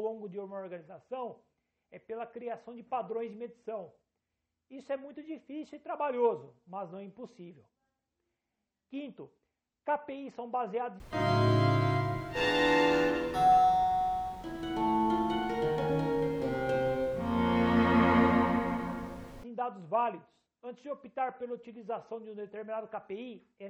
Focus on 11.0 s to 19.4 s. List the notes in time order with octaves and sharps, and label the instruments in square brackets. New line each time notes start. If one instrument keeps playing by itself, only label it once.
[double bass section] A2 C#3 [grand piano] F#3 D#4 [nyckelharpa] E4 C6 [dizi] F5
[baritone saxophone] E2 [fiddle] D4 F4 [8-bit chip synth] B4 [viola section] A5 A#5
[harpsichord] F#3
[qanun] E4
F#5
A3
F4
F#5
A#4
D#3
C#4
A#4
C5
C3
C5
[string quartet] F2 F3 [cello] A#3 C#5